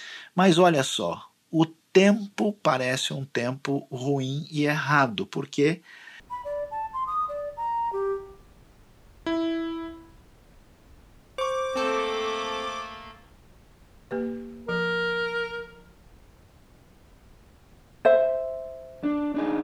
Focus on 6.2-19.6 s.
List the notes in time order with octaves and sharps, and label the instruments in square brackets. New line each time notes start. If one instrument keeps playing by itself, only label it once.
[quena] B5
D5
A5
C6
D#6
D5
A#5
G4
[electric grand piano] E4
[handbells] C5 C#6 [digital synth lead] D6
[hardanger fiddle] A3 A#3 [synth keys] C4 A4
[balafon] A#3 G4 B4
[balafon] F3 [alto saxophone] A#4
[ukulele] C5 E5
[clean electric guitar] D4
D4 D#4 G#4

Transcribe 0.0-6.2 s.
Mas olha só, o tempo parece um tempo ruim e errado, porque